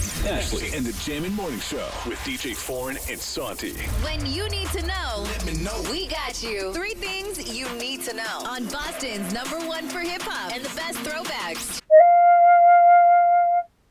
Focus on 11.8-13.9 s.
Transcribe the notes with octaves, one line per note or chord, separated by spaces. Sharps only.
D#5
F5